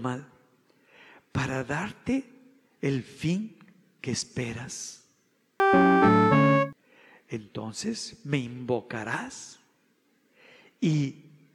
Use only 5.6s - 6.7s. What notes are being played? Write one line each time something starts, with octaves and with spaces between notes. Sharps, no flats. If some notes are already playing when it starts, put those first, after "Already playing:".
Already playing: G4
F#3 C#4 E4
A2 F#3 A3 D4 A4
D3 A3 C#4 C#5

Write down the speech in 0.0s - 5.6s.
mal, para darte el fin que esperas.